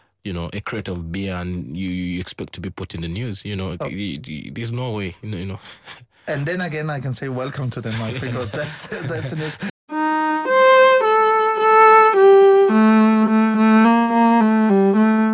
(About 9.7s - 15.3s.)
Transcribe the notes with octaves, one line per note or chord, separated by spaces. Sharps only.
D#4
C5
A4
A4
G4
A3
A3
A3
A#3
A#3
A3
G3
A3